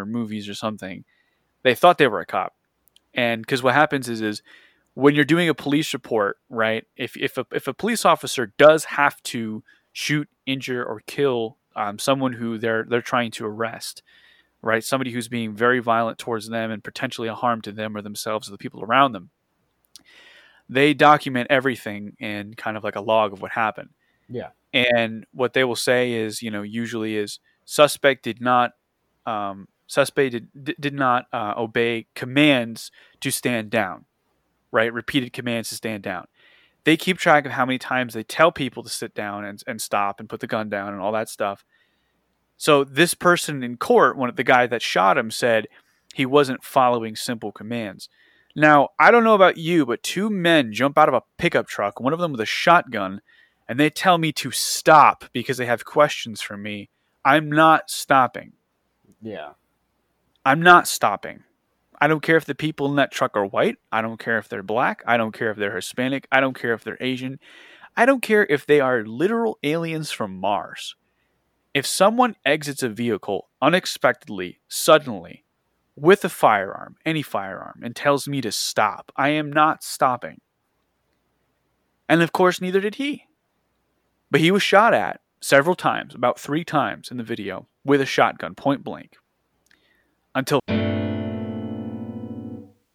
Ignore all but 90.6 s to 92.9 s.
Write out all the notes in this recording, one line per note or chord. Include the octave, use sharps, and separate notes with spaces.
G2 A#2 A3 B3 C4 D4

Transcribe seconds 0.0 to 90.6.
movies or something. They thought they were a cop and because what happens is is when you're doing a police report right if if a, if a police officer does have to shoot injure or kill um, someone who they're they're trying to arrest right somebody who's being very violent towards them and potentially a harm to them or themselves or the people around them they document everything in kind of like a log of what happened Yeah. and what they will say is you know usually is suspect did not um, suspect did, did not uh, obey commands to stand down, right? Repeated commands to stand down. They keep track of how many times they tell people to sit down and, and stop and put the gun down and all that stuff. So this person in court, one of the guy that shot him, said he wasn't following simple commands. Now I don't know about you, but two men jump out of a pickup truck, one of them with a shotgun, and they tell me to stop because they have questions for me. I'm not stopping. Yeah. I'm not stopping. I don't care if the people in that truck are white. I don't care if they're black. I don't care if they're Hispanic. I don't care if they're Asian. I don't care if they are literal aliens from Mars. If someone exits a vehicle unexpectedly, suddenly, with a firearm, any firearm, and tells me to stop, I am not stopping. And of course, neither did he. But he was shot at several times, about three times in the video, with a shotgun, point blank until